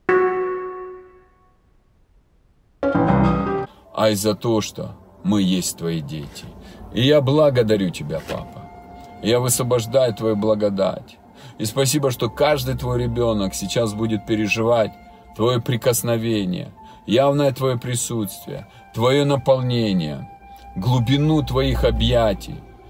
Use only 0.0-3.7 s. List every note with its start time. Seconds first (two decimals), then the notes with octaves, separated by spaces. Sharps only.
0.09 F#4
2.83 C#4
2.95 A1
3.08 C2
3.25 D#6
3.46 G4